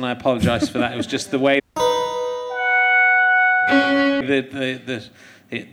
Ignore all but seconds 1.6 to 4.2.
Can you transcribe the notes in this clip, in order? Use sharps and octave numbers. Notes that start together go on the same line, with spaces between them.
D#4 B4
F#5
C#4